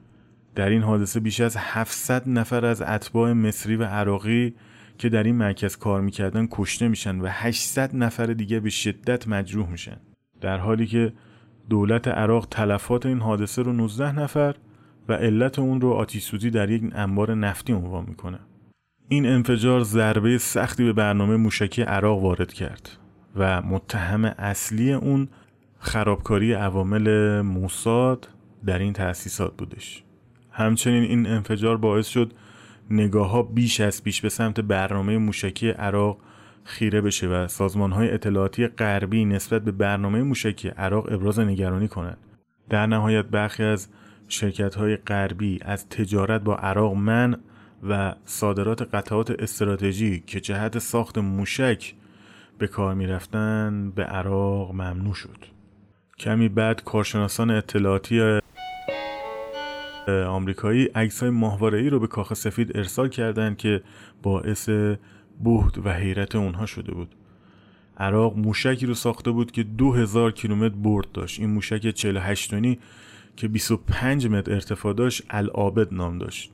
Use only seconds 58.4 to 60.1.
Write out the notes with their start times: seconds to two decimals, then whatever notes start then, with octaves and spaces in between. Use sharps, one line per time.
58.55 F#5
58.88 D#4 G#4 C#5
59.21 A3
59.53 D4 F#6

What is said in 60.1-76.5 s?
آمریکایی عکس‌های ای رو به کاخ سفید ارسال کردند که باعث بهت و حیرت اونها شده بود. عراق موشکی رو ساخته بود که 2000 کیلومتر برد داشت. این موشک 48 تنی که 25 متر ارتفاع داشت العابد نام داشت.